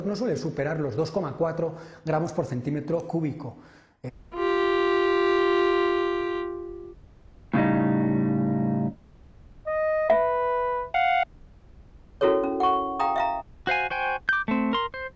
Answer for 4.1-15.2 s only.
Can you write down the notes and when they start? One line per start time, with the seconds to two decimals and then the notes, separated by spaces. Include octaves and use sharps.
4.34 F4 G4
7.54 A2 C#3 G3 D#4
9.67 D#5
10.10 B4 E5
10.94 F5 F#5
12.21 C#4 E4 F#4 A4 A#4 C#5
12.44 C#4
12.60 F#5 C#6
12.99 F5 G5 A#5 D#6
13.16 E5 F5 A#5
13.67 F#4 C5 F5 G#5
13.90 F#4 C5 G5 G#5
14.29 D6 G6
14.48 A3 C4
14.73 A#4 C6
14.94 C5